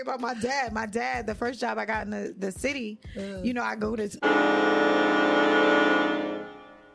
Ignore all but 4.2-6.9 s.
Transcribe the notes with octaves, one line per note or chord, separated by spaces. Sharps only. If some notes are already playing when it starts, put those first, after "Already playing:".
F2 G#2 D3 D4